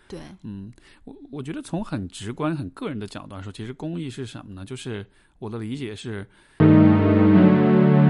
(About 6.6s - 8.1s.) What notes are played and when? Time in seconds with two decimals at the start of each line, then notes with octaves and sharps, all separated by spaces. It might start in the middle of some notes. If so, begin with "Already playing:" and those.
Already playing: G2 D#3 A3 D#4
7.32 D3 F#3 A3